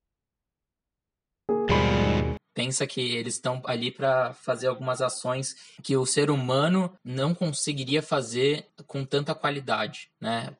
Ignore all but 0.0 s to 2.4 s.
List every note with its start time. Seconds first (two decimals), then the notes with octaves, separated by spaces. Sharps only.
1.49 A#3 G#4
1.69 D#2 G#2 B2 F3 G3 G#4 B5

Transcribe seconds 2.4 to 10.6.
pensa que eles estão ali para fazer algumas ações que o ser humano não conseguiria fazer com tanta qualidade, né?